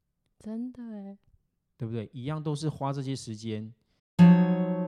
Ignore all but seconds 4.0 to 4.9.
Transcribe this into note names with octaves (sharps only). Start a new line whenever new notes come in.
F3 F#3 D#4 C#5